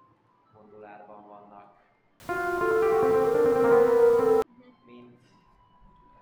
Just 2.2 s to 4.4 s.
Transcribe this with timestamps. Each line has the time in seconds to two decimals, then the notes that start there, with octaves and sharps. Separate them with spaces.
2.29 F4 F#4
2.61 F4 A4
2.82 G4
2.93 F#4
3.02 C4
3.14 C4
3.24 A#4
3.35 D4
3.46 C4
3.56 C4 A#4
3.64 A#3
3.71 B3
3.88 A#4
4.13 B3
4.19 C4 A4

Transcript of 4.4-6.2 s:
mint,